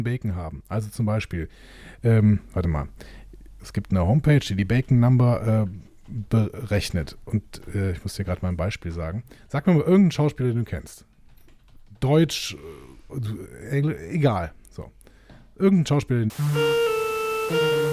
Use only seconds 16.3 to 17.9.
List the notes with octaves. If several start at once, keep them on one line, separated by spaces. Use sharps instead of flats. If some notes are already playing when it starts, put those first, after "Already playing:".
D3
A#4
A4
E3 A#4
D#3
D3